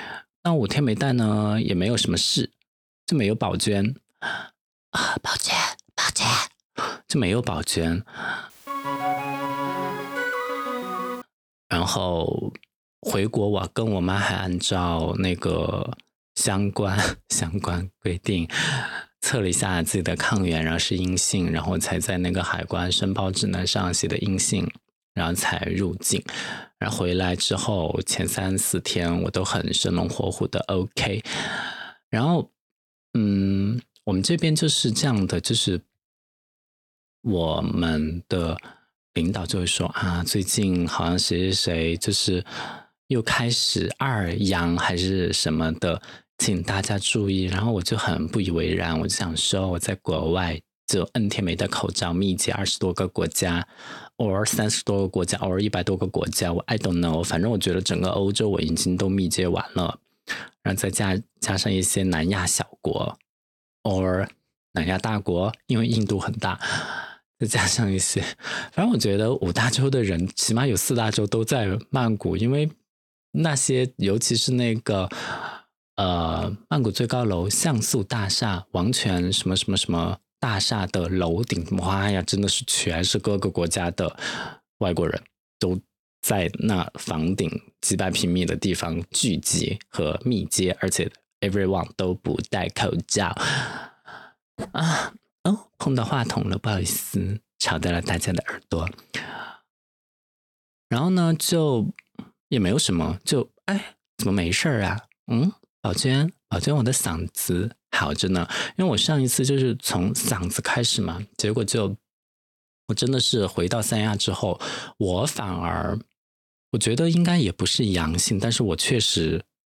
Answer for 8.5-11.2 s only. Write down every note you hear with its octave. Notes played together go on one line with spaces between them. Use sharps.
C#4 C#6
C#3 B5
C#3 F#5
C#3 G#5
C#4
B5
C#3
F#3
G#4
C#4
B4 F#6
B4 C#6
D#6
C#4
B3
F#3
B3 C#6
D#6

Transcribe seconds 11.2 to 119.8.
然后回国，我跟我妈还按照那个相关相关规定测了一下自己的抗原，然后是阴性，然后才在那个海关申报指南上写的阴性，然后才入境。然后回来之后前三四天我都很生龙活虎的 OK，然后。嗯，我们这边就是这样的，就是我们的领导就会说啊，最近好像谁谁谁就是又开始二阳还是什么的，请大家注意。然后我就很不以为然，我就想说我在国外就 N 天没戴口罩，密集二十多个国家，偶尔三十多个国家，偶尔一百多个国家，我 I don't know，反正我觉得整个欧洲我已经都密接完了。然后再加加上一些南亚小国，or 南亚大国，因为印度很大，再加上一些，反正我觉得五大洲的人起码有四大洲都在曼谷，因为那些尤其是那个呃曼谷最高楼像素大厦，王权什么什么什么大厦的楼顶，哇呀，真的是全是各个国家的外国人都。在那房顶几百平米的地方聚集和密接，而且 everyone 都不戴口罩 啊！哦，碰到话筒了，不好意思，吵到了大家的耳朵。然后呢，就也没有什么，就哎，怎么没事儿啊？嗯，宝娟，宝娟，我的嗓子好着呢，因为我上一次就是从嗓子开始嘛，结果就我真的是回到三亚之后，我反而。我觉得应该也不是阳性，但是我确实